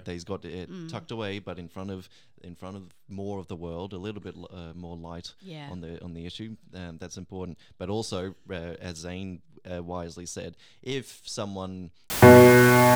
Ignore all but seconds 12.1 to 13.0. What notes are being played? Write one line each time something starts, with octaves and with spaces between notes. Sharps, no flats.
B2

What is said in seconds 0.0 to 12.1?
that he's got uh, tucked away, but in front of in front of more of the world, a little bit uh, more light Yeah. on the on the issue. Um, that's important. But also, uh, as Zane uh, wisely said, if someone